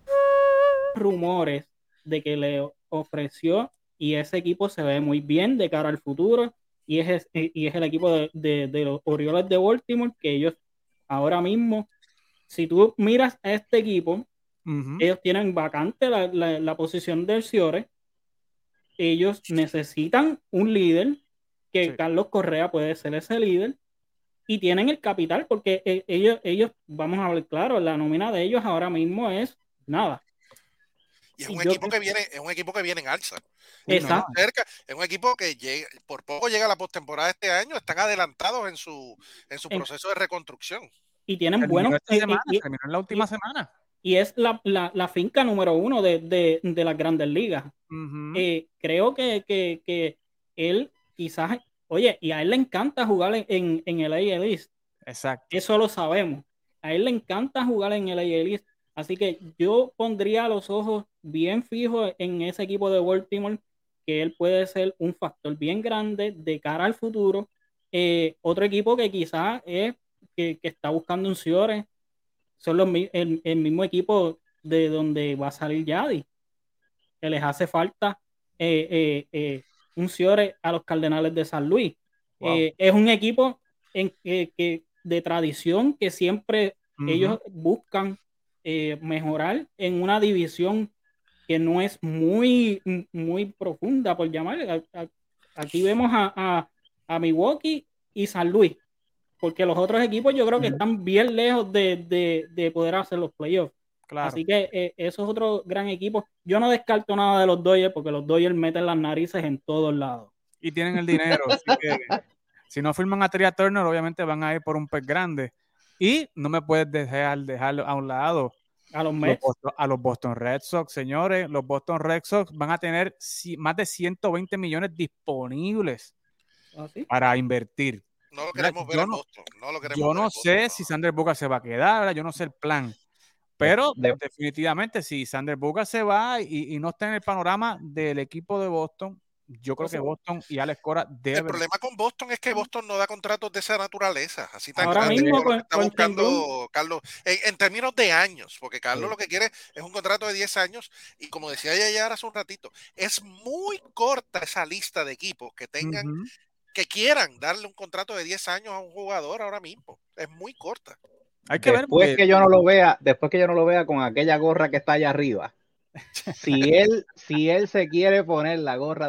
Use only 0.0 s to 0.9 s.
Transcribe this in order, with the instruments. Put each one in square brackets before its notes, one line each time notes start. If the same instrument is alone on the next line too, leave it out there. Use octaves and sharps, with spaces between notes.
[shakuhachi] C#5